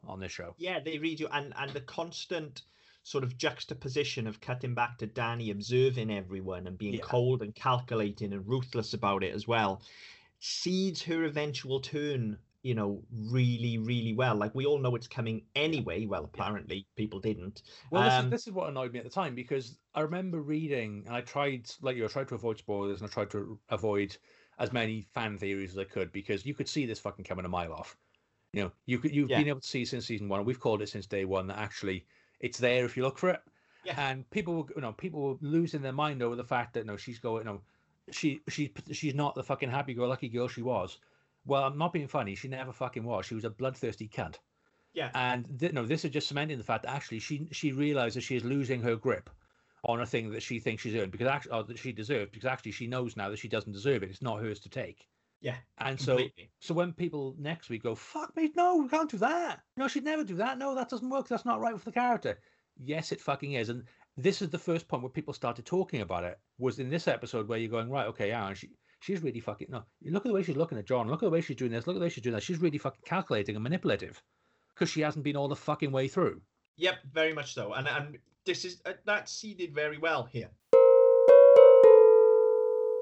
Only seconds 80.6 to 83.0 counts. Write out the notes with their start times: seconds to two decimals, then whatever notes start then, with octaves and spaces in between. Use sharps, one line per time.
80.73 A#4 C5
81.28 B4 C#5
81.56 A#4 C5
81.84 A4 B4